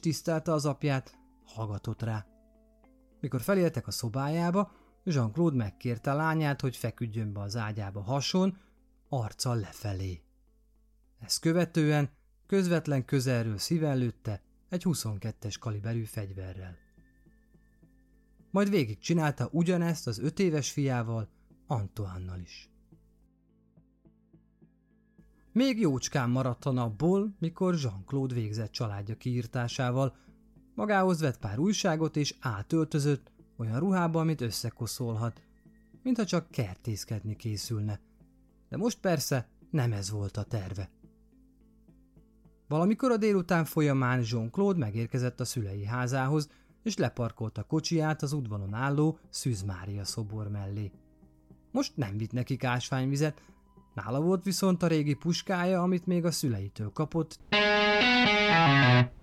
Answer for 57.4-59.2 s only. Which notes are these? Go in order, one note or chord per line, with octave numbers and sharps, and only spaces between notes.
G#3
B3
G#3
E3
C#3
B2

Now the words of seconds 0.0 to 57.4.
tisztelte az apját, hallgatott rá. Mikor feléltek a szobájába, Jean-Claude megkérte lányát, hogy feküdjön be az ágyába hason, arccal lefelé. Ezt követően közvetlen közelről szívellőtte egy 22-es kaliberű fegyverrel. Majd végig csinálta ugyanezt az öt éves fiával, Antoánnal is. Még jócskán maradt a napból, mikor Jean-Claude végzett családja kiírtásával, magához vett pár újságot és átöltözött olyan ruhába, amit összekoszolhat, mintha csak kertészkedni készülne. De most persze nem ez volt a terve. Valamikor a délután folyamán Jean-Claude megérkezett a szülei házához, és leparkolta kocsiját az udvaron álló Szűz Mária szobor mellé. Most nem vitt nekik ásványvizet, nála volt viszont a régi puskája, amit még a szüleitől kapott